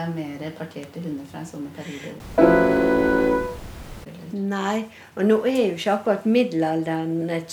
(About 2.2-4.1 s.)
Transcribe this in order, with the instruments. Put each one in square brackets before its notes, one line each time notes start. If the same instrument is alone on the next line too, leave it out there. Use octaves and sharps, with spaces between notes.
[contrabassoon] A1 [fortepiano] F3 E4 [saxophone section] F#3 B4